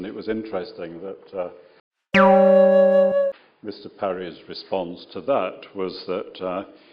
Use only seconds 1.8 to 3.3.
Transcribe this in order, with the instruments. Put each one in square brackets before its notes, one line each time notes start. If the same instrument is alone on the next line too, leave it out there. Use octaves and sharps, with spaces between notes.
[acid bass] G3 [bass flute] C#5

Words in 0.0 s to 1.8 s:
And it was interesting that uh,